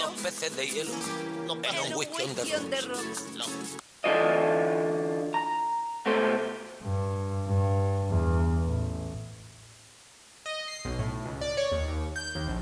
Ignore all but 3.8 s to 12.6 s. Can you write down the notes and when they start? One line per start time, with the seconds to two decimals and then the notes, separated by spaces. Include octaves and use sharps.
4.04 D3 E3 F4 D5 D#5
5.34 A#5
6.06 B2 A3 G4 C5
6.82 G2
7.46 G2
8.09 E2
8.65 A1
10.46 D#5
10.68 C7
10.85 B1
10.99 A2
11.25 C#2
11.41 D5
11.57 C#5
11.72 D#2
11.88 D#2
12.16 G6
12.35 D#2
12.48 A#1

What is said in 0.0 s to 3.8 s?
dos peces de hielo. En en un whisky on the whisky on the rocks.